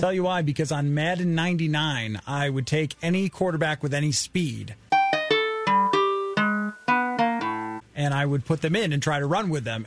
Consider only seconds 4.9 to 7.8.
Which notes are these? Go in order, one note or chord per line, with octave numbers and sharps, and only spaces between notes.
G5
D#5
A4
G3
G4
G#3
B3
A#3
A2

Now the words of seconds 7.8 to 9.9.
and I would put them in and try to run with them.